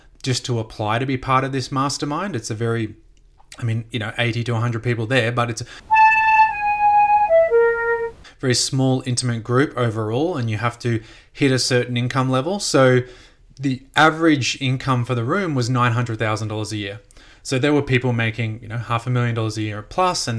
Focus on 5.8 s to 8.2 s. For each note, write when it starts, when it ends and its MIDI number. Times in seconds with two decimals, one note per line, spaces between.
5.91 6.48 81
6.50 7.29 80
7.29 7.46 76
7.51 8.03 70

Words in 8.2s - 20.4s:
very small, intimate group overall, and you have to hit a certain income level. So the average income for the room was $900,000 a year. So there were people making, you know, half a million dollars a year plus, and